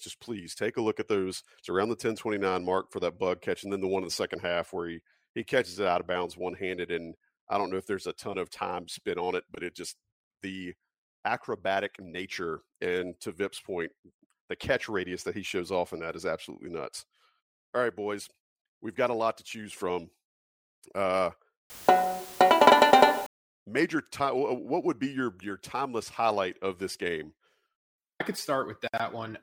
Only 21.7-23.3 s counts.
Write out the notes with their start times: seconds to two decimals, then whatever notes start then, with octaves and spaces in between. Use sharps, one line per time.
21.89 F#3
22.41 F#3
22.51 E4
22.61 D4
22.67 E4
22.72 D4
22.82 D4
22.93 C4
23.02 D4